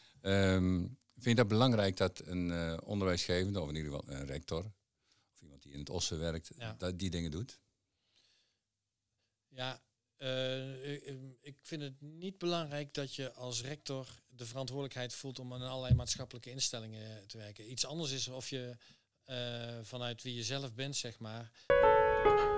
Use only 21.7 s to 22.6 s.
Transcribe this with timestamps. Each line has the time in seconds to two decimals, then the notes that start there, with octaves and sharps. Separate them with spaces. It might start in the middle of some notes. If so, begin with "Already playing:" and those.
Already playing: B4 C#5
21.83 A4
22.25 G#4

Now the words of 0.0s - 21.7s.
Ehm, vind je dat belangrijk dat een eh, onderwijsgevende, of in ieder geval een rector, of iemand die in het Ossen werkt, Ja. dat die dingen doet? Ja, eh, ik- vind het niet belangrijk dat je als rector de verantwoordelijkheid voelt om aan allerlei maatschappelijke instellingen te werken. Iets anders is of je vanuit wie je zelf bent, zeg maar,